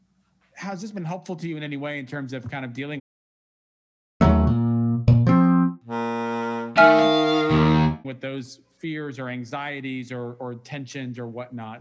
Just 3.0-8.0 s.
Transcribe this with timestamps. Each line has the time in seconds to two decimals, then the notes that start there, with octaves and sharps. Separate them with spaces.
4.21 D#2 C#3 F#3 A3
4.47 A#2
5.08 A#2
5.27 F3 C4
5.84 A#2
6.77 D#3 A3 E5 G#5 F6
6.99 F5
7.51 D#2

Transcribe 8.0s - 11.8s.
with those fears or anxieties or, or tensions or whatnot.